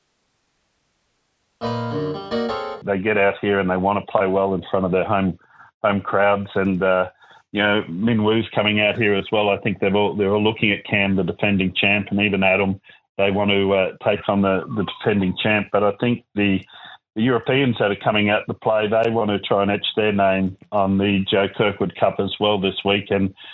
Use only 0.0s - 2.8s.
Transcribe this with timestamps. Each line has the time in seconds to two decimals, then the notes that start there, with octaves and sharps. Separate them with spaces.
1.61 A#2 D#4 B4 F5
1.91 F#2 D3
2.14 G3
2.31 A#3 D#4 F#4 D5
2.49 C4 G#4 A4 C#5 F5